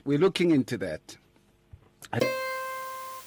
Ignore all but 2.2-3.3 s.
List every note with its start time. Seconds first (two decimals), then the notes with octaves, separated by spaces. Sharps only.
2.21 C5